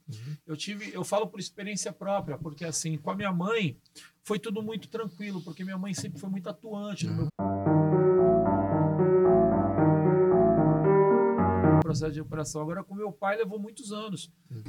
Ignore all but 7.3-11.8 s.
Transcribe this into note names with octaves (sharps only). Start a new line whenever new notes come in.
G2
D#3
F#3
A1
G2
D#3
F#3
A1
G2
D#3
F#3
A1
D#3
G3
A#3
F#2
D#3